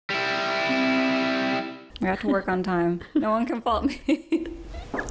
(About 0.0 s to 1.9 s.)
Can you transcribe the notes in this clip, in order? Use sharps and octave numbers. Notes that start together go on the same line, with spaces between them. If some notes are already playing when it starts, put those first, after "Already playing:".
G3 E4
C4